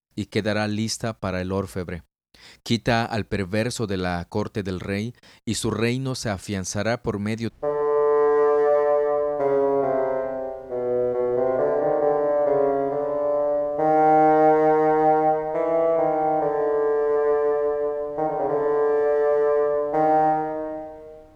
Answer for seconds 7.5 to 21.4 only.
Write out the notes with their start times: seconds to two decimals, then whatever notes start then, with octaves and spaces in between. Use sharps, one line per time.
7.63 D3
9.39 C#3
9.83 C3
10.70 B2
11.14 B2
11.36 C3
11.58 D3
11.81 D#3
12.02 D3
12.46 C#3
12.90 D3
13.78 D#3
15.54 E3
15.98 D#3
16.41 D3
18.18 D#3
18.29 D3
18.39 C#3
18.49 D3
19.93 D#3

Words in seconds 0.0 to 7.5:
y quedará lista para el orfebre. Quita al perverso de la corte del rey, y su reino se afianzará por medio